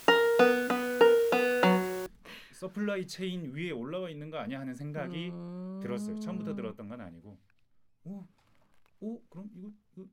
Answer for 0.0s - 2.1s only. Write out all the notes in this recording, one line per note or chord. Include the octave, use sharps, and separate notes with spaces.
A#4
B3
B3
A#4
B3
F#3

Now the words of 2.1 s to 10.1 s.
supply chain 위에 올라와 있는 거 아니야 하는 생각이 음. 들었어요. 처음부터 들었던 건 아니고. 오, 오, 그럼 이거, 이거